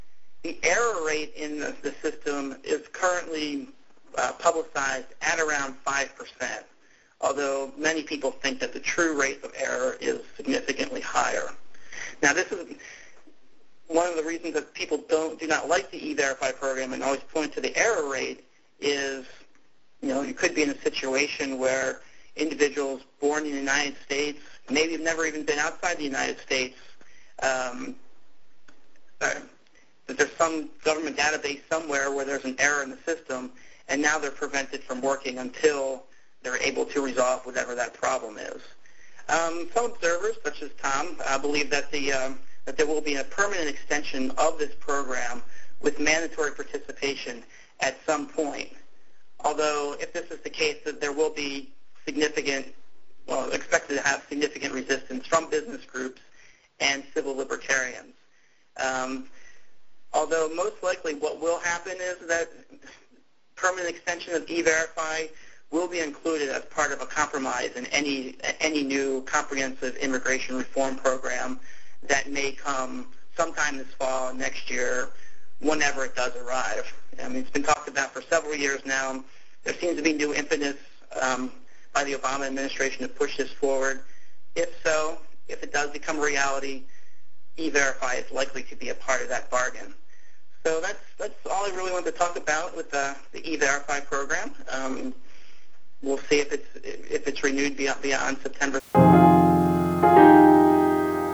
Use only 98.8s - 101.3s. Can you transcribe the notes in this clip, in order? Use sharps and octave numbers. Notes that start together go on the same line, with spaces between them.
F2 C3 D#3 G#4 C5
F4 G#4
F4 G#4
D#4 G4